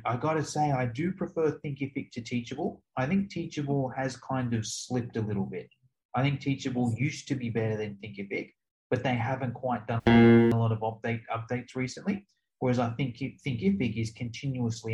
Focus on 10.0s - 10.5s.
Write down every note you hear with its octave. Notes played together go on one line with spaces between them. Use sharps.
A#2